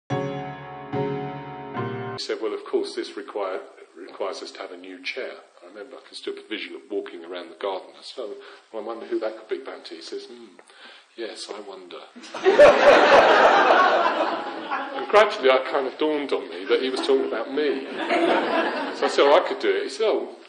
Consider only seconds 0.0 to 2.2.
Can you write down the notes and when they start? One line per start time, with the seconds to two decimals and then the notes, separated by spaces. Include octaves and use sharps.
0.10 D2 C#3 F#3 C#5
0.92 D2 C#3 F#3
1.74 C2 A#2 G3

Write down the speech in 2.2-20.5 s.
said, "Well, of course, this required, requires us to have a new chair." I remember I can still vision of walking around the garden. I said, oh, well, I wonder who that could be, Bhante. He says, hmm, yes, I wonder. and gradually, I kind of dawned on me that he was talking about me. So I said, "Oh, I could do it." He said, "Oh,